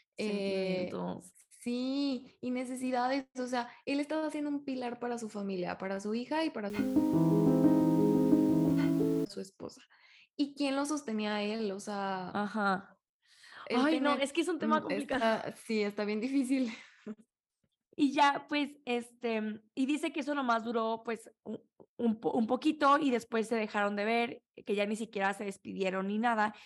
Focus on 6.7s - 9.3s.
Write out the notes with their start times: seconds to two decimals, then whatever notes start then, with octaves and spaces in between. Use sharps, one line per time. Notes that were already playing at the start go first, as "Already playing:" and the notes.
Already playing: G#3
6.79 C4
6.96 D#4
7.13 E3
7.30 G#3
7.46 C4
7.64 D#4
7.81 E3
7.98 G#3
8.15 C4
8.32 D#4
8.49 E3
8.65 C#4
8.83 E4
9.00 A4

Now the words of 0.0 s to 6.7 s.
eh, sí, y necesidades. O sea, él estaba siendo un pilar para su familia, para su hija y para